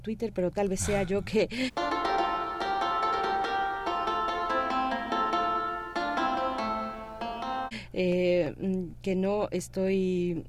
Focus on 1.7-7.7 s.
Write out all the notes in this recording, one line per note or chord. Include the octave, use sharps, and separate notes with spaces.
D4 F4
F4 A4
G4 A#4
F4 A4
G4 A#4
F4 A4
F4 A4
G4 A#4
G4 A#4
G4 A#4
F4 A4
F4 A4
F4 A4
C4 E4
C4
A#3
F4 A4
F4 A4
D4 F4
C4 E4
C4
A3
A#3
C4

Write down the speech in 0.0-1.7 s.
Twitter, pero tal vez sea yo que,